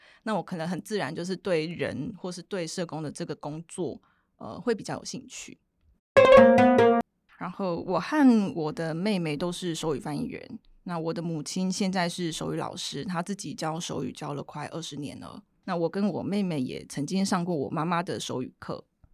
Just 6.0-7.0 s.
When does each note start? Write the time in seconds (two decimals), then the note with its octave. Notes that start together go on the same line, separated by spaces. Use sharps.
6.17 C4 C#5
6.25 C5
6.32 A#3 C#5
6.58 B3
6.78 A#3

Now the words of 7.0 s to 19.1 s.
然后我和我的妹妹都是手语翻译员。那我的母亲现在是手语老师，她自己教手语教了快二十年了。那我跟我妹妹也曾经上过我妈妈的手语课。